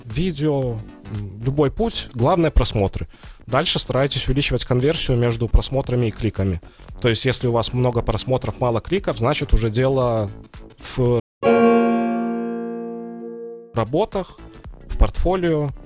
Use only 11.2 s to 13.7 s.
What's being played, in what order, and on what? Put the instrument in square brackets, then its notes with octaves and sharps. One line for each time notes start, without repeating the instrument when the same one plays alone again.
[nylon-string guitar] F3 A#3 G4 C#5